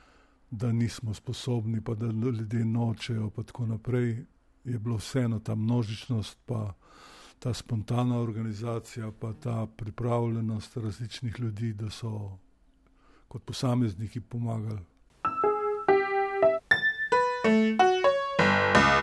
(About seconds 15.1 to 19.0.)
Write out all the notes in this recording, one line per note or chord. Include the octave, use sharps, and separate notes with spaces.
E6
G#4
G4
E5
A6
B4
A3
F#4
C#5
G1
C#2